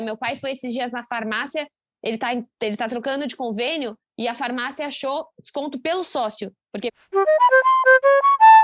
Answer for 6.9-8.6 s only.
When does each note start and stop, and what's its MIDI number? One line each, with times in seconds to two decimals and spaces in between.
7.13 7.23 67
7.26 7.37 75
7.39 7.50 83
7.51 7.62 72
7.64 7.82 84
7.85 7.96 72
8.03 8.19 73
8.22 8.35 85
8.40 8.58 81